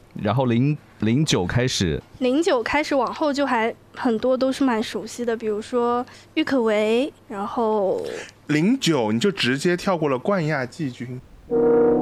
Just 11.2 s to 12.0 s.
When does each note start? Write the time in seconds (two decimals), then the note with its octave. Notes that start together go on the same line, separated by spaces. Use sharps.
11.50 D3 F3 B3 D#4 A#4